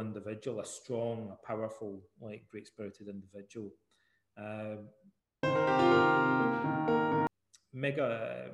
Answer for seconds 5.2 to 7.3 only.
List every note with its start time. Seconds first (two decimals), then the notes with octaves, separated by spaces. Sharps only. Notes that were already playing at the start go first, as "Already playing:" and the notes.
5.43 D#3 C5
5.55 A#4
5.67 C3 G4
5.79 F4
5.91 D#3 A#4
6.15 C3
6.39 A#3
6.64 D#3
6.88 A#3 A#4
7.11 D#3 A#4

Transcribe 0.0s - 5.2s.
individual, a strong, a powerful, like great spirited individual. Uh,